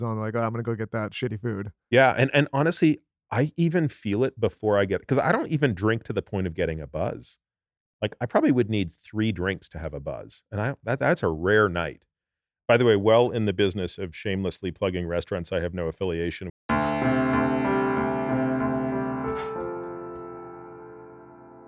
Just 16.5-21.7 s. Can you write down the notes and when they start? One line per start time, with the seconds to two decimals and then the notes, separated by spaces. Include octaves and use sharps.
16.69 D2
17.02 C3
17.33 D2
17.65 G3
17.97 D2
18.29 C3
18.60 D2
18.92 G3
19.24 A4
19.56 F3